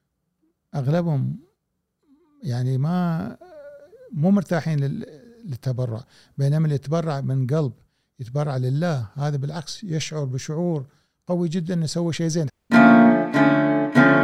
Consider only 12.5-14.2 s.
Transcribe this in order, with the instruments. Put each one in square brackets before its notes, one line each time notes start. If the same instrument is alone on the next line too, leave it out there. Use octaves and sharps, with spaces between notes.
[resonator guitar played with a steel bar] D3 F3 A3 C#4 [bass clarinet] A#3
[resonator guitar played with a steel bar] D3 F3 A3 C#4
[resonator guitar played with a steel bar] D3 F3 A3 C#4 [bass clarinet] B3